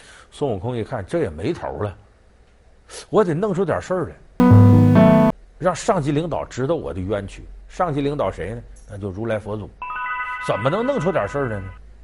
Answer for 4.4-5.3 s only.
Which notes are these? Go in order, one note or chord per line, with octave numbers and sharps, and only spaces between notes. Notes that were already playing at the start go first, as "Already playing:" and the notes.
Already playing: F#3 B3
G#2
D#3
F#3 A3